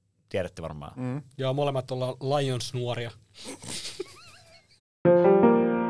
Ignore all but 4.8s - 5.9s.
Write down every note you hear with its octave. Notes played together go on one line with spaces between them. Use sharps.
F3
G3
A#3